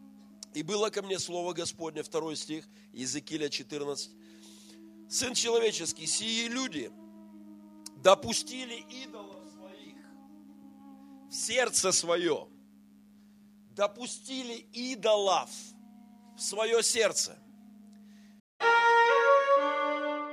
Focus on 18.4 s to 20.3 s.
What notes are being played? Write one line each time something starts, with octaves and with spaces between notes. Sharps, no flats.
A#4
C#5
D4